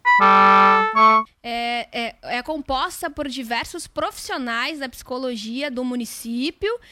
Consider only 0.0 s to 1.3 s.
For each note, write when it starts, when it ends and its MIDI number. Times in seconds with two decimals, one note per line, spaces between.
0.06 0.17 83
0.21 0.79 55
0.21 0.91 69
0.96 1.16 57
0.96 1.17 85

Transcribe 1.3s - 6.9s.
é, é, é composta por diversos profissionais da psicologia do município